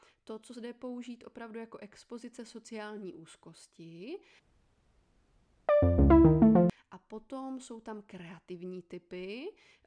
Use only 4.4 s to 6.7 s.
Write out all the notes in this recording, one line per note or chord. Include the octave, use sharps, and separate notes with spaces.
D5
F2
C#2
E4
D#3
A3
F3